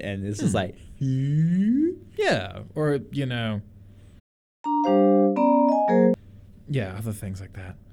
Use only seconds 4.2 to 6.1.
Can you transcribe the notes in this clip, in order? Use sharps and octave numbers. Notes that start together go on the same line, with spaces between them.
D4 A#5
G3 D4 G4 C5 F5
B3 C#4 D5 A#5
D#5 G#5
F#3 A#3 G#4 A#4 C5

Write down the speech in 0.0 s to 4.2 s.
And this Hmm. is like, yeah, or you know,